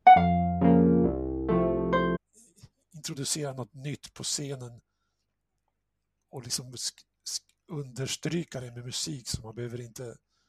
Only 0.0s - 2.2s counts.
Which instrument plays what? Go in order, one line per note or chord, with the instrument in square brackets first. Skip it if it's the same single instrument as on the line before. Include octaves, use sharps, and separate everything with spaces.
[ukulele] F#5
[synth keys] F2 [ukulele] F5
[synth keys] C#3 F3 A#3
C2
C3 F3 A3
[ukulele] C5